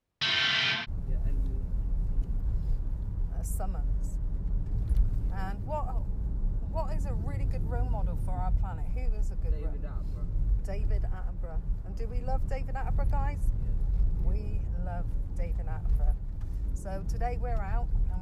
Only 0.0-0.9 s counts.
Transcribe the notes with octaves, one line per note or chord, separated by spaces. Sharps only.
A3 F4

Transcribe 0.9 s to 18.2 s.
Yeah, and a summons. And what what is a really good role model for our planet? Who is a good David role? Attenborough. David Attenborough. And do we love David Attenborough, guys? Yeah. We love David Attenborough. So today we're out and